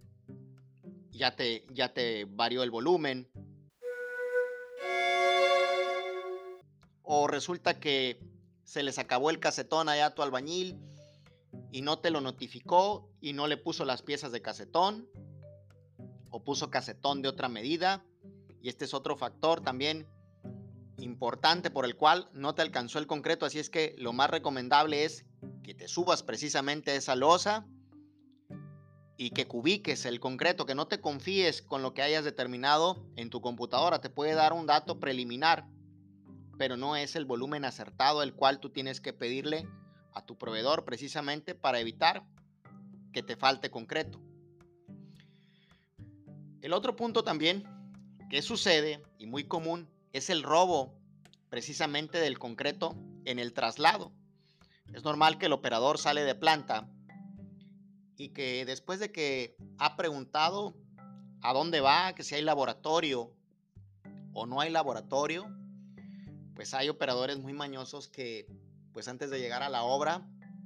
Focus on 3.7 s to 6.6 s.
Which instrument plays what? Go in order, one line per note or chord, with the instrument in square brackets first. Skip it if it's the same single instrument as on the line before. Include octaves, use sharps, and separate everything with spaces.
[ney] B4
[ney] F#4 [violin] C#5 F5